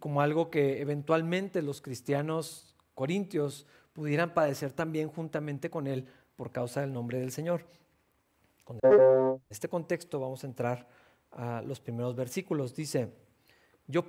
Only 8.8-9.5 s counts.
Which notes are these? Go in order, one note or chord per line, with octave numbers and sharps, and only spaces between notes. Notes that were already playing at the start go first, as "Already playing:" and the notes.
C3
G#3
C3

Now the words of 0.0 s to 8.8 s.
como algo que eventualmente los cristianos corintios pudieran padecer también juntamente con él por causa del nombre del Señor. Con